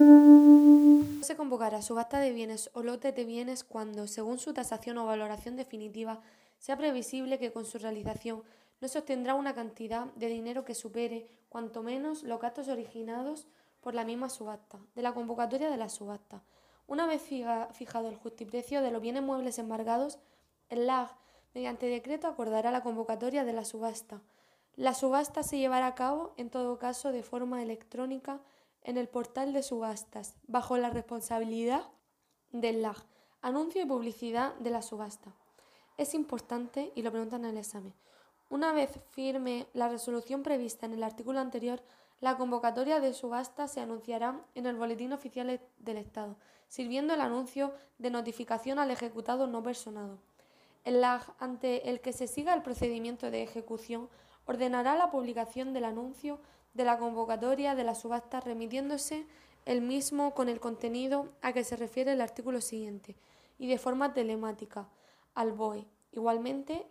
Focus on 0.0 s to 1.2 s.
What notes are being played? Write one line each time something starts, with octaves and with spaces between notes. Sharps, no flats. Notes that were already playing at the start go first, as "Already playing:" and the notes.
Already playing: D4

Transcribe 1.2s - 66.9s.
se convocará subasta de bienes o lotes de bienes cuando, según su tasación o valoración definitiva, sea previsible que con su realización no se obtendrá una cantidad de dinero que supere, cuanto menos, los gastos originados por la misma subasta, de la convocatoria de la subasta, una vez fijado el justiprecio de los bienes muebles embargados, el LAG, mediante decreto, acordará la convocatoria de la subasta. La subasta se llevará a cabo, en todo caso, de forma electrónica en el portal de subastas, bajo la responsabilidad del LAG, anuncio y publicidad de la subasta. Es importante, y lo preguntan en el examen, una vez firme la resolución prevista en el artículo anterior, la convocatoria de subasta se anunciará en el Boletín Oficial del Estado, sirviendo el anuncio de notificación al ejecutado no personado. El LAG, ante el que se siga el procedimiento de ejecución, ordenará la publicación del anuncio de la convocatoria de la subasta remitiéndose el mismo con el contenido a que se refiere el artículo siguiente y de forma telemática al BOE. Igualmente,